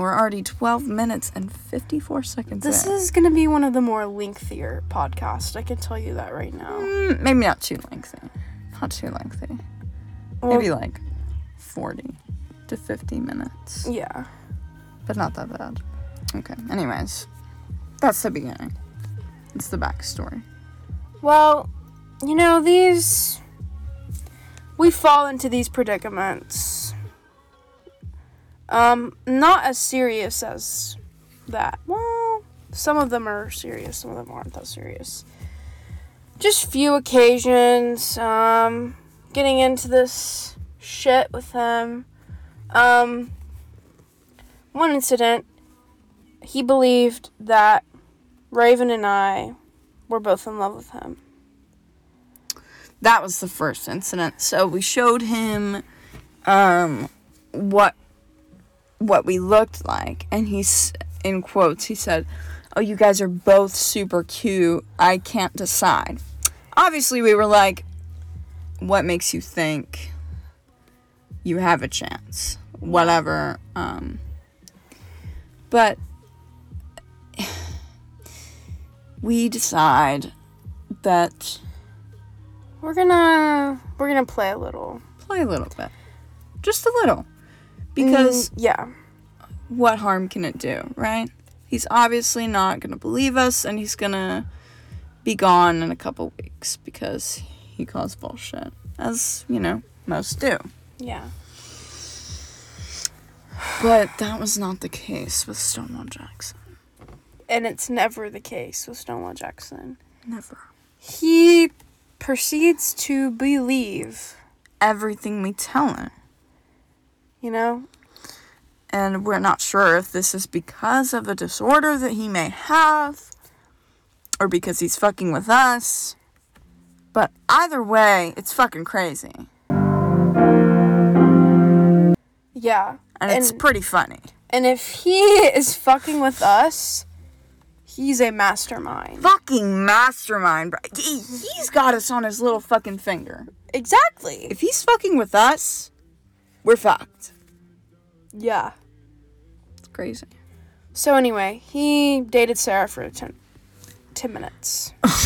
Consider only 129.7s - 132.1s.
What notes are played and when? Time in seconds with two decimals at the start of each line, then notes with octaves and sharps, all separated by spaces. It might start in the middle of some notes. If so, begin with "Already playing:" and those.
Already playing: G1 G2 D3 G3
129.95 F3
130.34 D#2 D#3 F3 A#3 F4
131.15 G#2 G3 C4 G4
131.95 D#3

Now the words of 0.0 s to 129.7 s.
We're already 12 minutes and 54 seconds This in. is gonna be one of the more lengthier podcasts. I can tell you that right now. Mm, maybe not too lengthy. Not too lengthy. Well, Maybe like 40 to 50 minutes. yeah. But not that bad. Okay. Anyways, that's the beginning. It's the backstory. Well, you know, these. We fall into these predicaments. Um, not as serious as that. Well, some of them are serious, some of them aren't that serious. Just few occasions, um, getting into this shit with him. Um, one incident, he believed that Raven and I were both in love with him. That was the first incident. So we showed him um what what we looked like and he's in quotes he said, "Oh, you guys are both super cute. I can't decide." Obviously, we were like, "What makes you think you have a chance?" Whatever um but we decide that We're gonna we're gonna play a little play a little bit. Just a little. Because Mm, yeah, what harm can it do, right? He's obviously not to believe us and he's to be gone in a couple weeks because he calls bullshit. As, you know, most do. yeah. But that was not the case with Stonewall Jackson. And it's never the case with Stonewall Jackson. Never. He proceeds to believe, Everything we tell him. you know? And we're not sure if this is because of a disorder that he may have or because he's fucking with us. But either way, it's fucking crazy.